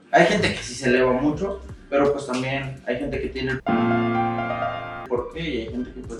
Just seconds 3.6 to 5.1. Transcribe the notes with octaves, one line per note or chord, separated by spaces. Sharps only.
A#2 F3 A3 C4 F5
F5
G5
F5
D#5
F5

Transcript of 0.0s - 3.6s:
Hay gente que sí se eleva mucho, pero pues también hay gente que tiene el